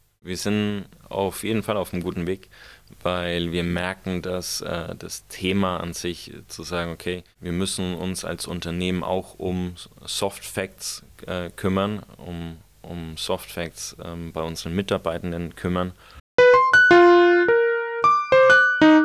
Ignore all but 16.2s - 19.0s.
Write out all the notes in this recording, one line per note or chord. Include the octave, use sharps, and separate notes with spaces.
B4
C6
F#6
F4
A#4
D6
C5
F#6
D#4